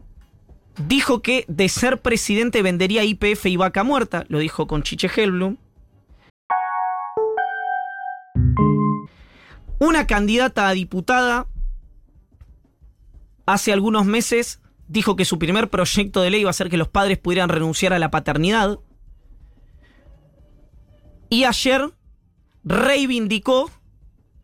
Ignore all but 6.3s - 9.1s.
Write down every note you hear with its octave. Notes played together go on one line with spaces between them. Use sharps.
F#5 G#5 A#5 C#6
A4
F#5 G5 G6
C#2 F#2 B2
D3 G#3 C6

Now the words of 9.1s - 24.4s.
una candidata a diputada hace algunos meses dijo que su primer proyecto de ley iba a ser que los padres pudieran renunciar a la paternidad, y ayer reivindicó